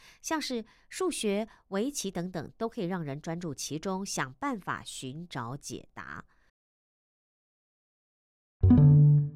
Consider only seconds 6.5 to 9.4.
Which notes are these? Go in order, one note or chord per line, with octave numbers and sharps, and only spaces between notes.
F#2
B3
D3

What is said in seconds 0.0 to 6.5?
像是数学、围棋等等，都可以让人专注其中，想办法寻找解答。